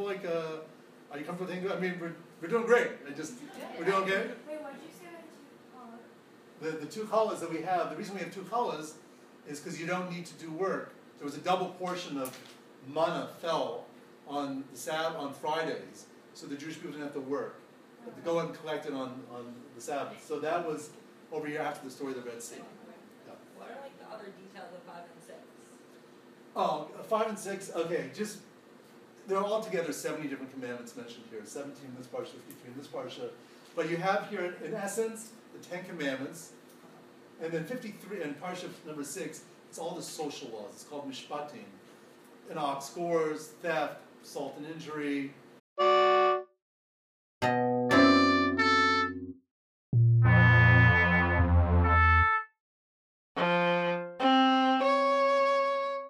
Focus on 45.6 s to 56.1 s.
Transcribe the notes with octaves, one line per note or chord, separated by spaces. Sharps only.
F#4 D5
B2 D#5
F#2 C4 E4 D5
A4
A#2
F2 B3
E2
A4
F3
C4
C#5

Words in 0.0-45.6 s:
Like, uh, are you comfortable? Thinking, I mean, we're, we're doing great. I just we're doing okay. Wait, what did you say about the two The two challahs that we have. The reason we have two challahs is because you don't need to do work. There was a double portion of manna fell on the Sabbath on Fridays, so the Jewish people didn't have to work. But to go and collect it on, on the Sabbath. So that was over here after the story of the Red Sea. Yeah. What are like the other details of five and six? Oh, five and six, okay, just, there are altogether seventy different commandments mentioned here, seventeen in this parsha, fifty-three in this parsha. But you have here, in essence, the Ten Commandments, and then fifty-three, and parsha number six, it's all the social laws, it's called mishpatim. Ox scores, theft, assault and injury,